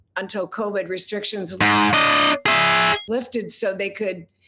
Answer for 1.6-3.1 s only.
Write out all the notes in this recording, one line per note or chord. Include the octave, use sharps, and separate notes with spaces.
G#2
D4 D#5
G#4 E5